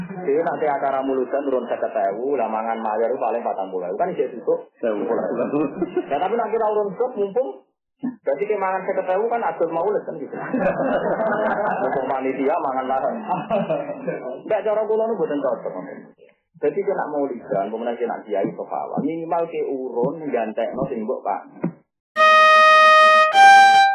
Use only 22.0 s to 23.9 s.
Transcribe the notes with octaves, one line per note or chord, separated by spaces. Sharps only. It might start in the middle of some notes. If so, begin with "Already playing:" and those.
D#5
G5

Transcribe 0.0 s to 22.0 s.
Jadi nanti acara mulutan turun saya ketemu, lah mangan mayar paling patang bulan, kan isi itu. Ya tapi nanti urun mumpung Berarti kayak mangan saya ketemu kan atur maulid kan gitu. Untuk panitia mangan larang. Enggak cara kula nu boten cocok. Jadi kena maulidan, kemudian kena kiai sofawa. Minimal ke urun gantekno sing mbok Pak.